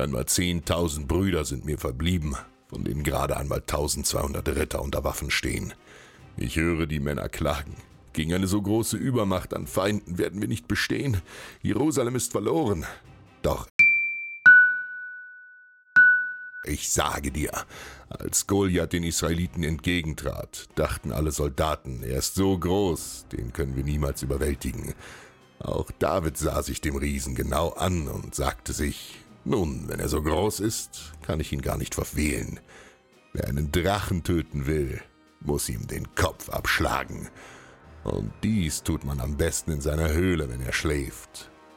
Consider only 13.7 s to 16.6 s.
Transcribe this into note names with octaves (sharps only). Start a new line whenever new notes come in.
D7
F#6
F#6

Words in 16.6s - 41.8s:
ich sage dir, als Goliath den Israeliten entgegentrat, dachten alle Soldaten, er ist so groß, den können wir niemals überwältigen. Auch David sah sich dem Riesen genau an und sagte sich, nun, wenn er so groß ist, kann ich ihn gar nicht verfehlen. Wer einen Drachen töten will, muss ihm den Kopf abschlagen. Und dies tut man am besten in seiner Höhle, wenn er schläft.